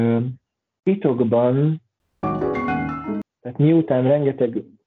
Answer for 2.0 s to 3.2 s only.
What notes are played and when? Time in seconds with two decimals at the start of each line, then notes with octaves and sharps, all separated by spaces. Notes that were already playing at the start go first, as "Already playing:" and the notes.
2.23 B1 D#3 F#4 C#5 F#5 D6
2.41 C#4 E4 F#4 G#4 B4 D5
2.54 C#3 B3 C4 C#6 C7
2.68 D#2 C#4 F#5 F#6 D#7
2.89 E6
3.04 A3 D#4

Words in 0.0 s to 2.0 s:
titokban,